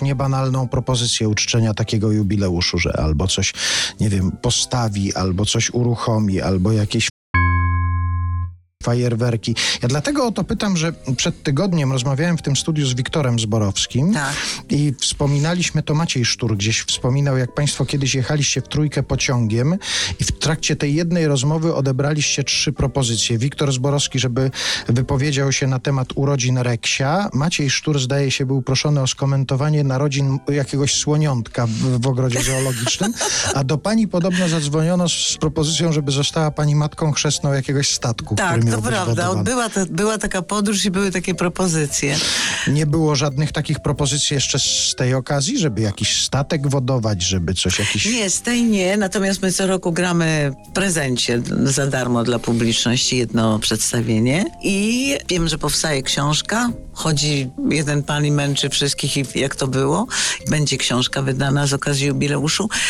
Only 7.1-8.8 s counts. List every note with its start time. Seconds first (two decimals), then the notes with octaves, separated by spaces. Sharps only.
7.34 F2 C6 G#6 C#7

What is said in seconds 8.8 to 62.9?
fajerwerki. Ja dlatego o to pytam, że przed tygodniem rozmawiałem w tym studiu z Wiktorem Zborowskim Tak. i wspominaliśmy, to Maciej Sztur gdzieś wspominał, jak państwo kiedyś jechaliście w trójkę pociągiem i w trakcie tej jednej rozmowy odebraliście trzy propozycje. Wiktor Zborowski, żeby wypowiedział się na temat urodzin Reksia. Maciej Sztur, zdaje się, był proszony o skomentowanie narodzin jakiegoś słoniątka w, ogrodzie zoologicznym, a do pani podobno zadzwoniono z propozycją, żeby została pani matką chrzestną jakiegoś statku, Tak, to prawda. Była, ta, była taka podróż i były takie propozycje. Nie było żadnych takich propozycji jeszcze z tej okazji, żeby jakiś statek wodować, żeby coś jakiś... Nie, z tej nie, natomiast my co roku gramy w prezencie za darmo dla publiczności jedno przedstawienie i wiem, że powstaje książka. Chodzi jeden pan i męczy wszystkich i jak to było. Będzie książka wydana z okazji jubileuszu.